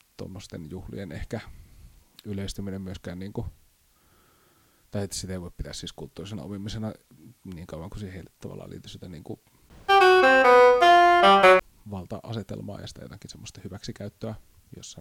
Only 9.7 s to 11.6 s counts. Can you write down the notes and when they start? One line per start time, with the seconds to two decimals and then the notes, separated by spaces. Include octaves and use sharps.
9.89 G4
10.00 F#4
10.23 C4
10.44 B3
10.81 F4
11.23 G3
11.43 F#3